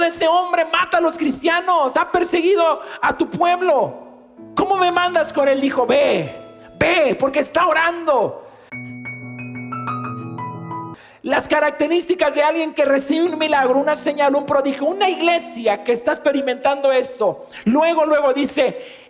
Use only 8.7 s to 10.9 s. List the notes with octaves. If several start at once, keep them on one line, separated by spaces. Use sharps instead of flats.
B2 C#7
B2
B2 C#7
B2
B2 D#7
B2 C#7
B2 E6
B2 D#6
A2 D#6
E3
E3 B5
E3
E3 B5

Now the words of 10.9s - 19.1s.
Las características de alguien que recibe un milagro, una señal, un prodigio, una iglesia que está experimentando esto. Luego, luego dice,